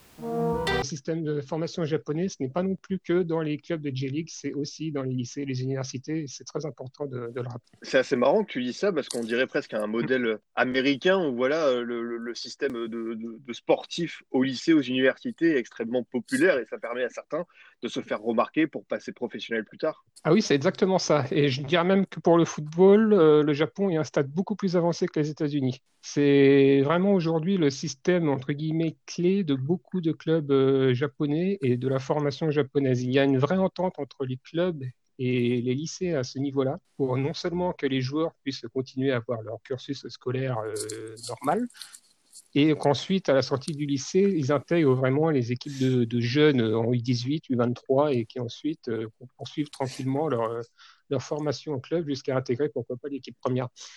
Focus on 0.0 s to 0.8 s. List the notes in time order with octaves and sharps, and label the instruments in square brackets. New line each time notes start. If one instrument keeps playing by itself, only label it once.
[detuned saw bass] D#3 [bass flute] A#3
[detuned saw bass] E3
[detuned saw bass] C2 [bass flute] B4
[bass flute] B3 [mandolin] G4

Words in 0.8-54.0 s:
système de formation japonais, ce n'est pas non plus que dans les clubs de J-League, c'est aussi dans les lycées, les universités, c'est très important de, le rappeler. C'est assez marrant que tu dis ça parce qu'on dirait presque un modèle américain où voilà le, le système de, de, de, sportifs au lycée, aux universités est extrêmement populaire et ça permet à certains de se faire remarquer pour passer professionnel plus tard. Ah oui, c'est exactement ça. Et je dirais même que pour le football, euh, le Japon est un stade beaucoup plus avancé que les États-Unis. C'est vraiment aujourd'hui le système, entre guillemets, clé de beaucoup de clubs euh, japonais et de la formation japonaise. Il y a une vraie entente entre les clubs et les lycées à ce niveau-là, pour non seulement que les joueurs puissent continuer à avoir leur cursus scolaire euh, normal, et qu'ensuite, à la sortie du lycée, ils intègrent vraiment les équipes de, jeunes en U18, U23, et qui ensuite euh, poursuivent tranquillement leur, euh, leur formation au club jusqu'à intégrer, pourquoi pas, l'équipe première.